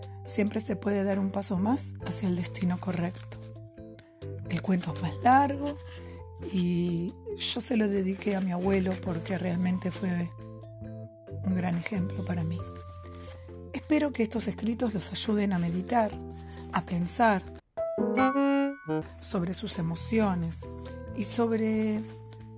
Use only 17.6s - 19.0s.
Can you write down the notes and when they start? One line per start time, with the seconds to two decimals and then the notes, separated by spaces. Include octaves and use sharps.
17.77 E5
17.98 G#3 A#3 B3
18.17 C4 C#6 F#6 C#7
18.34 C#4
18.88 D#3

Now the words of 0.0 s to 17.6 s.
siempre se puede dar un paso más hacia el destino correcto. El cuento es más largo y yo se lo dediqué a mi abuelo porque realmente fue un gran ejemplo para mí. Espero que estos escritos los ayuden a meditar, a pensar